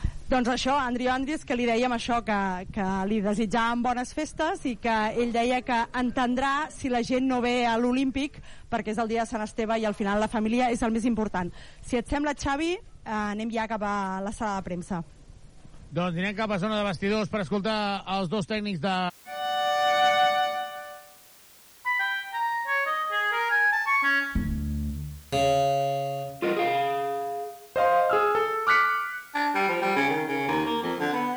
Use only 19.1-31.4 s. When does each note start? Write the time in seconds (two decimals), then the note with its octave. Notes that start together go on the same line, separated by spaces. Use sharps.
19.30 D5 F#5
21.86 B5
21.99 G5
22.33 A#5
22.67 C#5
22.86 D#5
23.11 G#4
23.32 A#4
23.50 G#5
23.72 A5
23.86 C#6
24.03 C#4
24.35 D2
25.33 C#3
26.42 F4 A4 A#4 D#5
26.57 G#4 F5
27.76 C5 D#5 F5 C6
28.10 G#4 E6 F6
28.35 A4
28.67 D6 F6 F#6 B6 C#7
29.34 D4
29.55 G3
29.69 F3
29.82 G3
29.96 C#3
30.10 D#3
30.28 C#3
30.48 D#2
30.66 A#3
30.83 F2
30.99 D3
31.13 B3